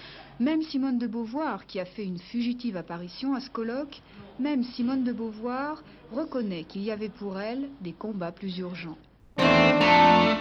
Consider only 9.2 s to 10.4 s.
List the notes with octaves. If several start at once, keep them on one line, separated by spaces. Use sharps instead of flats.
E2 D#3 E3 A3 C4 D4 C5
F2 A3 F4 A5 A#5